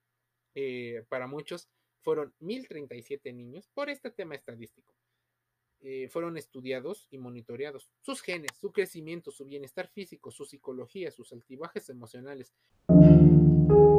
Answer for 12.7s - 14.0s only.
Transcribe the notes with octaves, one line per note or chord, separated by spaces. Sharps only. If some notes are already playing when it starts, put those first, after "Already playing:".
D#2 D3 F3 D#5
G#4